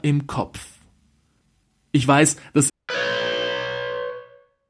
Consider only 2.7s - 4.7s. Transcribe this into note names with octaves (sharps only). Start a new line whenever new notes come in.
B4 C#5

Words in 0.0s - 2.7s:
im Kopf. Ich weiß, das